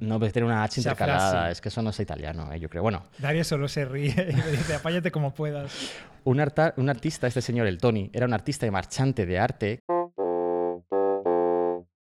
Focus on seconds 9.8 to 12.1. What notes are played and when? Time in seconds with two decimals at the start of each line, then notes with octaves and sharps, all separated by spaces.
9.89 F3
10.18 G2
10.23 F2
10.91 G2
11.25 F2